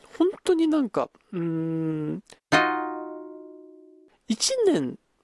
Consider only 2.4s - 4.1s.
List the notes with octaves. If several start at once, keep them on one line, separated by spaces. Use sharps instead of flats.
D#4 F4 F#4 D#5